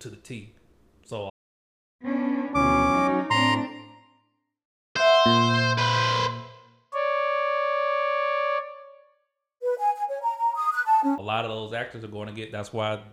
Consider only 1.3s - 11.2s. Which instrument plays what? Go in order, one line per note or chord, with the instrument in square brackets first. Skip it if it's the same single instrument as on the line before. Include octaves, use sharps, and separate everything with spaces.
[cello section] B3 C#4 D4
[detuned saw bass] D2 [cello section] B2 E3 F3 [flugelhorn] C#4 [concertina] D6
[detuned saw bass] F#3 [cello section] D#4
[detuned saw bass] A2 [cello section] C4 D4 [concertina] A#5 C6
[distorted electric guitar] C5 [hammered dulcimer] E5 F#5
[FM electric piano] A#2
[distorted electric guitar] B4 C5
[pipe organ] C#5 D5
[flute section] B4
G#5
G#5
C#5
A#5
A#5
D#6
F#6
A5
C#4